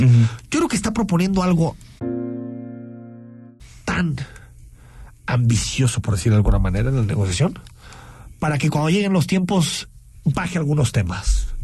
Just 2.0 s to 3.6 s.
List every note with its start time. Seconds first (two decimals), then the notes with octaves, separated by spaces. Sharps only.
2.01 A#2 C4 F4